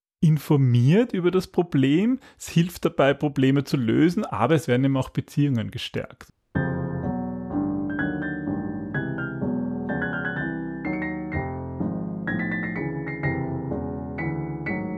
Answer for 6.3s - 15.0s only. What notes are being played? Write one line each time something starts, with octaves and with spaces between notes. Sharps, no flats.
F#1 F2 C3 F3 G6 A6
E2 B2 F#3
A1 G2 D3
G6
D#2 D3 F#3 F#6 G#6
G6 A6
A1 G2 D#3 F#3
C#2 C3 E3 F#6 G#6
F6 G6
E1 E2 B2 F#3
E1 E2 C#3 F3 G6 A6
F#6 G#6
F6 G6
F#6 G#6
C2 C3 E3 G6 A6
D#2 D#3 F#3 C7
C#7
A#6 C7
F1 F2 C3 A#6 C7
G#1 G#2 F3
B1 A2 F3 G#6 A#6
A6 B6
A6 B6
A#6 C7
D2 C#3 E3 B6 C#7
A#6 C7
F#1 F2 C3 E3 A#6 C7
E1 E2 C#3
D2 C#3 E3 B6 C#7
A1 G#2 D#3 F#3 B6 C#7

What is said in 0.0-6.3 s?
informiert über das Problem. Es hilft dabei, Probleme zu lösen, aber es werden eben auch Beziehungen gestärkt.